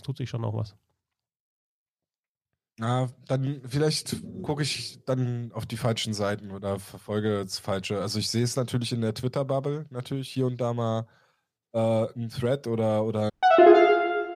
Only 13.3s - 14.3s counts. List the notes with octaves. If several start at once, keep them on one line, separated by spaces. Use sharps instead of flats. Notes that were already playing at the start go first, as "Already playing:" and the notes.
F#5
E5
F4
G#4
F5